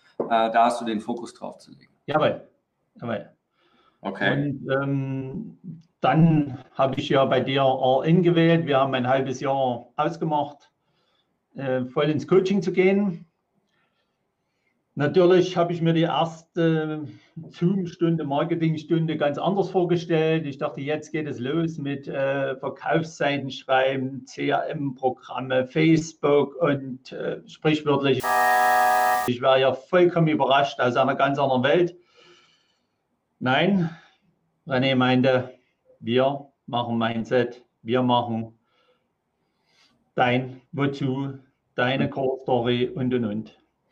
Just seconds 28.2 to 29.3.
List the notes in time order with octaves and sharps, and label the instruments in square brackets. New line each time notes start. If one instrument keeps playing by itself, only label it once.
[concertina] B3 G4 D#5 E5 G#5 A#5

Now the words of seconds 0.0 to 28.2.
Äh, da hast du den Fokus drauf zu legen. Jawohl. Jawohl. Okay. Und ähm, dann habe ich ja bei dir All-In gewählt. Wir haben ein halbes Jahr ausgemacht, äh, voll ins Coaching zu gehen. Natürlich habe ich mir die erste Zoom-Stunde, Marketing-Stunde ganz anders vorgestellt. Ich dachte, jetzt geht es los mit äh, Verkaufsseiten schreiben, CRM-Programme, Facebook und äh, sprichwörtlich,